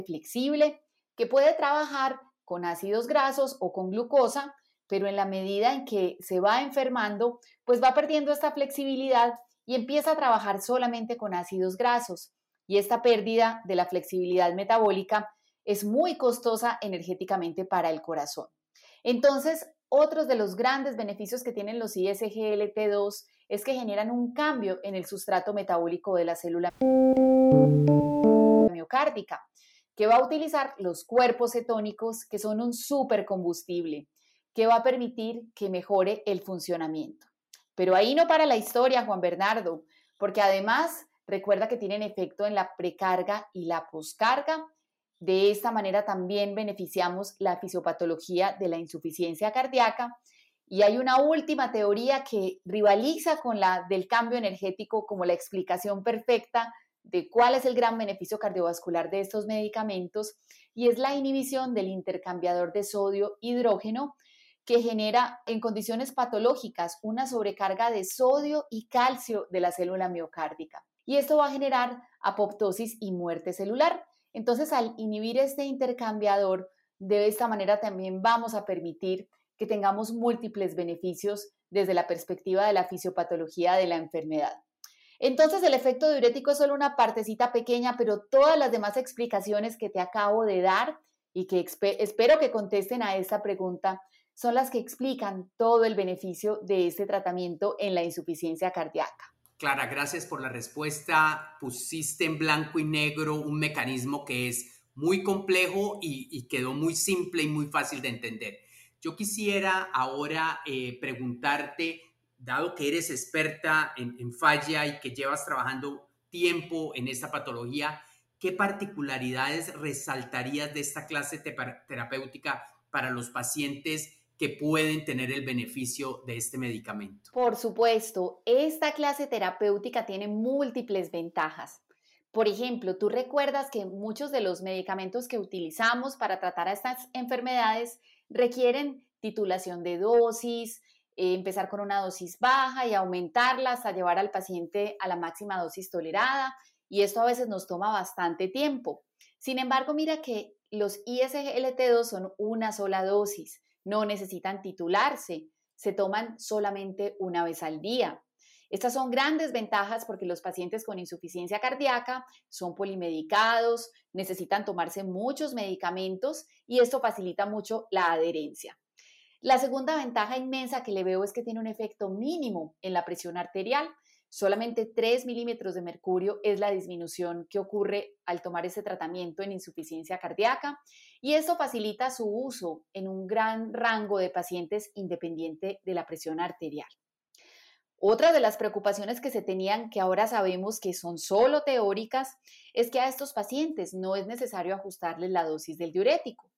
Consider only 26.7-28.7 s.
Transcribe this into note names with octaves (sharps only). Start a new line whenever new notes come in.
C4
C4
D3
D4
A3